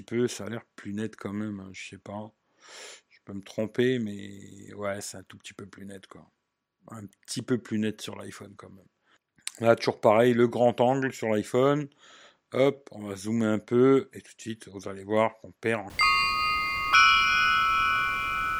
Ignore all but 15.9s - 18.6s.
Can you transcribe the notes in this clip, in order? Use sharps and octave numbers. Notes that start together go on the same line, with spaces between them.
C#6 D#6 C7
C#6 E6 F#6 D7 D#7 F#7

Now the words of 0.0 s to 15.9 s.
peu, ça a l'air plus net quand même. Hein, je sais pas, je peux me tromper, mais ouais, c'est un tout petit peu plus net quoi. Un petit peu plus net sur l'iPhone quand même. Là, toujours pareil, le grand angle sur l'iPhone. Hop, on va zoomer un peu et tout de suite, vous allez voir qu'on perd en